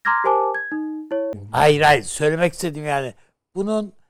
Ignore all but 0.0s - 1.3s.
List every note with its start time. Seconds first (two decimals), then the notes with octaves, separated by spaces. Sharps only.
0.05 A#5 C6 D6 F6 G#6 A#6
0.24 G4 A#4 C5 G#5 A5 D6
0.55 G#6
0.72 D#4
1.11 E4 C#5